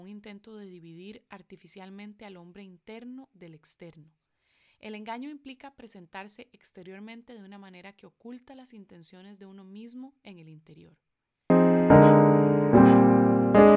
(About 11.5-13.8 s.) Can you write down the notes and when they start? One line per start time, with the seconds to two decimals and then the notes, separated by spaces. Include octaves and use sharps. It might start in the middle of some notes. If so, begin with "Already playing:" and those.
Already playing: F3 C4 D#4 G#4
11.90 D3 G#3 D#4 A#4
12.73 A#2 G3 C4
13.55 G#3 D4 G#4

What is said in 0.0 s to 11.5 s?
un intento de dividir artificialmente al hombre interno del externo. El engaño implica presentarse exteriormente de una manera que oculta las intenciones de uno mismo en el interior.